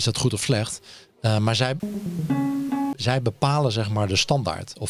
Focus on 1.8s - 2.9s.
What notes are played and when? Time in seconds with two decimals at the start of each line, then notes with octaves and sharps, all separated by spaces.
1.83 G#3
1.94 G3
2.06 F3
2.19 D#3
2.29 C#3 C#4
2.72 C#4